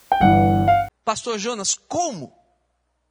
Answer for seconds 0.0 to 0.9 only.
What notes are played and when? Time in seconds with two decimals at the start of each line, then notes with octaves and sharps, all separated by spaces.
0.12 G5
0.20 G1 G2 E3 F#5
0.68 F5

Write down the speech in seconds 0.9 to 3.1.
Pastor Jonas, como?